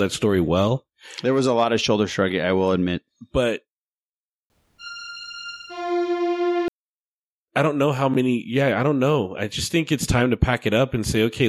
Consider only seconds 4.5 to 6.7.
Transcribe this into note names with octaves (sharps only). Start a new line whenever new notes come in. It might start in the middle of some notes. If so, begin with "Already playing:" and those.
F6
F4